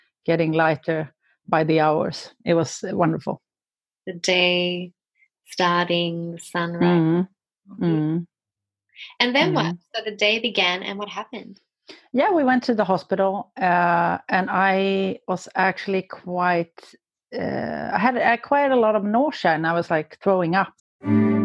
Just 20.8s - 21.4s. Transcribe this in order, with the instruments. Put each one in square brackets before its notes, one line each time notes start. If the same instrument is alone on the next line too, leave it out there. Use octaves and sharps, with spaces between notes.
[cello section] A2 G3 D4